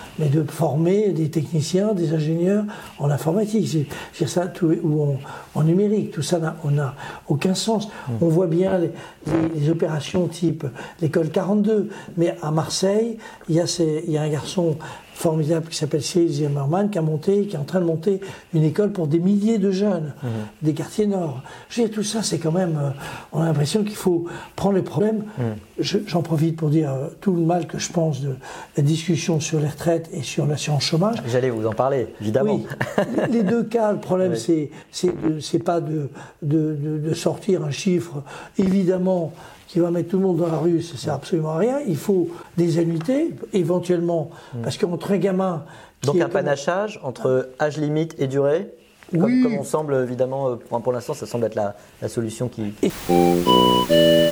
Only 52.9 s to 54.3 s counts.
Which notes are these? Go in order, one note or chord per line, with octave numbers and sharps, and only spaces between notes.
F2 G5
B1 B5
E2 D5